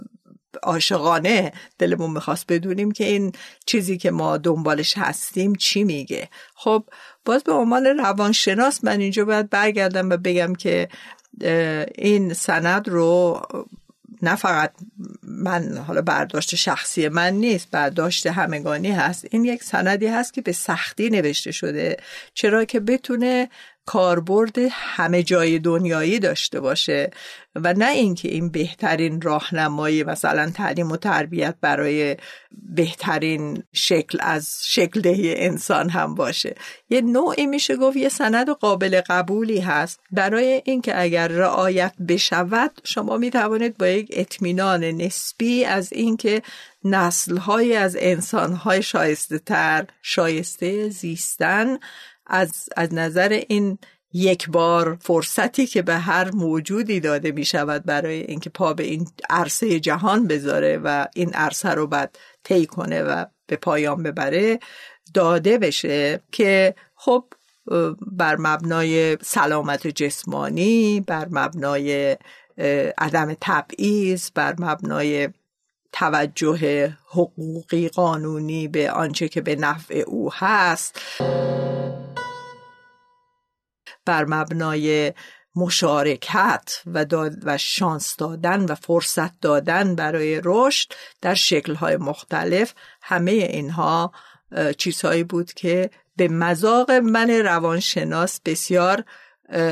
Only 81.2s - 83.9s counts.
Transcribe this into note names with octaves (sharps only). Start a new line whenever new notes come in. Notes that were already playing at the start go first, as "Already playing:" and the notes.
Already playing: D#2 C#3 F3 B3
B4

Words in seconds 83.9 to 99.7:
بر مبنای مشارکت و, و شانس دادن و فرصت دادن برای رشد در شکلهای مختلف همه اینها چیزهایی بود که به مذاق من روانشناس بسیار